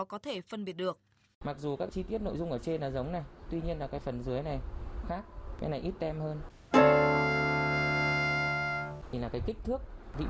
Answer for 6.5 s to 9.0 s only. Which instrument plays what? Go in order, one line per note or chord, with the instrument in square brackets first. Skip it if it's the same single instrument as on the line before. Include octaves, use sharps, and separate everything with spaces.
[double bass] D2 D3 [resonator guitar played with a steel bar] C4 A4 C#5 [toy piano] D4 D5 [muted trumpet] F5